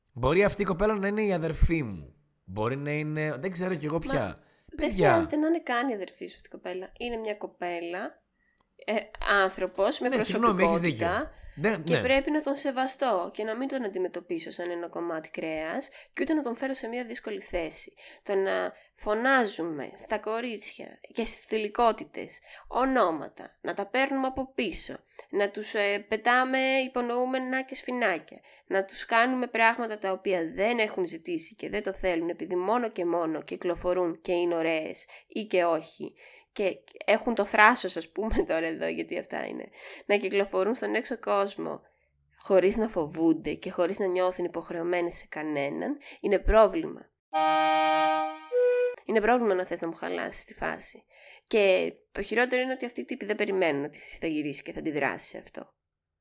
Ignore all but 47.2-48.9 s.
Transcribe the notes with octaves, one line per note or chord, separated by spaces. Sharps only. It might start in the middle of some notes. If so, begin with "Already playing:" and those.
D#4 G5
B4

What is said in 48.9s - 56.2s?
Είναι πρόβλημα να θες να μου χαλάσεις τη φάση. Και το χειρότερο είναι ότι αυτοί οι τύποι δεν περιμένουν ότι εσύ θα γυρίσεις και θα αντιδράσεις σε αυτό.